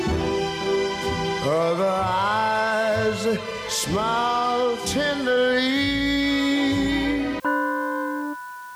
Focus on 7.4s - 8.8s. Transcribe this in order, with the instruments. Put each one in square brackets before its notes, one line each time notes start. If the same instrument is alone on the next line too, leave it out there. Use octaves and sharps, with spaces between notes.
[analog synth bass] D4 [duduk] C5 [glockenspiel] B5 F#6 A6